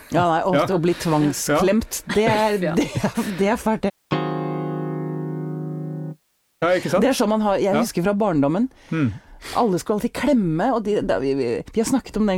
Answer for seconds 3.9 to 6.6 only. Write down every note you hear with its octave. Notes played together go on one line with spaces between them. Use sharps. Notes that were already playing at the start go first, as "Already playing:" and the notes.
D#3 F#3 C4 F4 F#4 G#4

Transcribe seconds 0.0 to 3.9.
ja, nei, ofte Ja. å bli tvangsklemt, det, er, Ja. det, er- det er fælt, det.